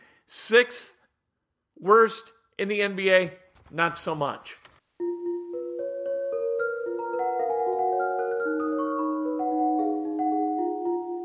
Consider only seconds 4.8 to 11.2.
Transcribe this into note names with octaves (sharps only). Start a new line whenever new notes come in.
F4
F4
B4
C#5
C#5
A#4
B4 F6
F4
A#5
B4
F#5
A#4 F5
G#5
F#5
F#4
F5
F#5
C#5
F6
A#4 F#6
F#6
F6
D#4
D#6
C#5
C#6
D#4 B5
B4
F#5
D#4
F#5
G#4 F5
D#4
F#5
G#4
F4
F4